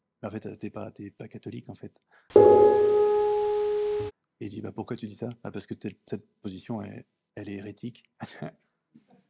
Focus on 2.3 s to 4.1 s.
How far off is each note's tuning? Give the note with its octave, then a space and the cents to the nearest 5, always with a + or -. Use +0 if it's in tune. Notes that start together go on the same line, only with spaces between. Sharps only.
G#4 +10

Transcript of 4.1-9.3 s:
Et il dit, bah, pourquoi tu dis ça? Bah, Parce que cette position, elle, elle est hérétique.